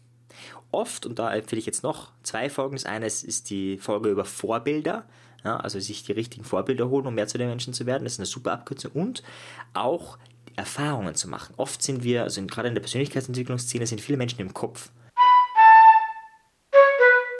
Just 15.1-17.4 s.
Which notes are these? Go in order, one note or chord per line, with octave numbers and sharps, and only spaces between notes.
B5
A5
C#5
B4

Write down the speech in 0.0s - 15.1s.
Oft, und da empfehle ich jetzt noch zwei Folgen. Das eine ist die Folge über Vorbilder, ja, also sich die richtigen Vorbilder holen, um mehr zu den Menschen zu werden. Das ist eine super Abkürzung. Und auch Erfahrungen zu machen. Oft sind wir, also gerade in der Persönlichkeitsentwicklungsszene, sind viele Menschen im Kopf.